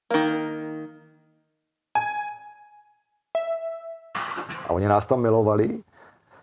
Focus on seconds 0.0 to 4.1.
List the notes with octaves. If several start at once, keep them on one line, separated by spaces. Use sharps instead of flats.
D#3 A#3
G#5
E5